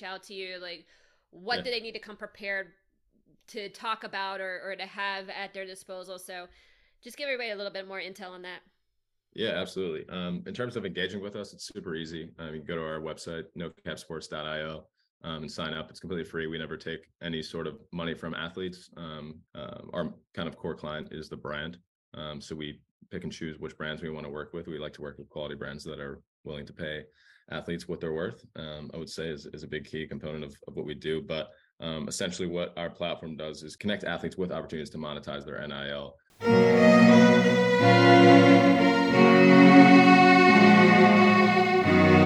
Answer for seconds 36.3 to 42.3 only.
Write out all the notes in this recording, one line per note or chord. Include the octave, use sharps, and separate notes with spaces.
B2 F#3 A#3 A#4
D#5
B4
B4
A#2 F#3 C#4 F4
A#4
C#3 F#3 A#3 F#4
A#2 F3 G#3
F#4
F#2 D#3 F#3 B3 F#4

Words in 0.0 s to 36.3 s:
out to you, like what yeah. do they need to come prepared to talk about or, or to have at their disposal. So just give everybody a little bit more intel on that. Yeah, absolutely. Um, in terms of engaging with us, it's super easy. Um, you can go to our website, nocapsports.io, um, and sign up. It's completely free. We never take any sort of money from athletes. Um, uh, our kind of core client is the brand. Um, so we pick and choose which brands we want to work with. We like to work with quality brands that are willing to pay athletes what they're worth. Um, I would say is, is a big key component of, of what we do. But essentially, what our platform does is connect athletes with opportunities to monetize their NIL.